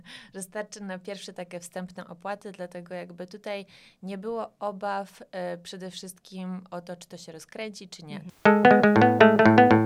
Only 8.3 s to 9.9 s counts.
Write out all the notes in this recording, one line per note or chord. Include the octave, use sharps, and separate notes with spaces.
G#3 A4
B3
G#3
G#3
A2
B3
G#3 A3
A3
A2
B3
A2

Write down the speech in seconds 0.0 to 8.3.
że starczy na pierwsze takie wstępne opłaty, dlatego jakby tutaj nie było obaw e, przede wszystkim o to, czy to się rozkręci, czy nie. Mhm.